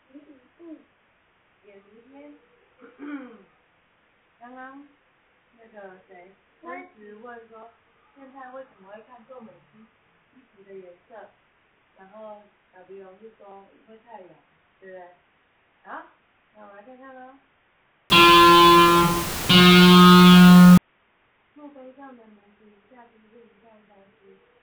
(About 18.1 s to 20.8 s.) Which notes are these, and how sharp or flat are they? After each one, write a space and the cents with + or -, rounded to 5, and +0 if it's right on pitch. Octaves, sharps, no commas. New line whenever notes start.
F3 -30
F3 +45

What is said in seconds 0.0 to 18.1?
五五五，也如天。刚刚那个谁，我当时问说，现在为什么会看皱美肌衣服的颜色？然后小鼻龙是说因为太阳，对不对？好，那我们来看看喽。